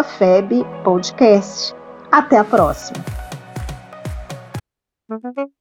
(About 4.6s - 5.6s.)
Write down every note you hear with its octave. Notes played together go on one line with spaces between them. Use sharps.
A3
B3
C#4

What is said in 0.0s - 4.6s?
FEB Podcast. Até a próxima!